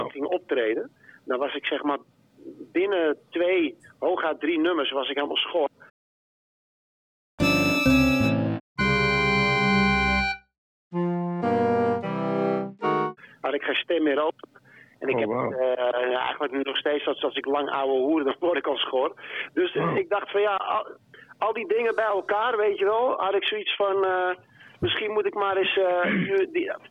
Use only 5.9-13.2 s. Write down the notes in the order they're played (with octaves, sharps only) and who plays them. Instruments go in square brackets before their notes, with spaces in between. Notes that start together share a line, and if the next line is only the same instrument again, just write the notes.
[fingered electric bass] G1 F3 C#4 [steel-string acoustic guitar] D4 [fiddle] D6 E6
[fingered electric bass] C#2 [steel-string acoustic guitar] C3 C#4 [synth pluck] C4
[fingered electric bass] A2 E3
[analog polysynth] C2 G3 [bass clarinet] C#3 [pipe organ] G5 F#6 [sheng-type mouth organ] C6
[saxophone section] F3
G2 B2 A#3
C3 E3 G3
D#3 G#3 A3 D#4 F#4 A#4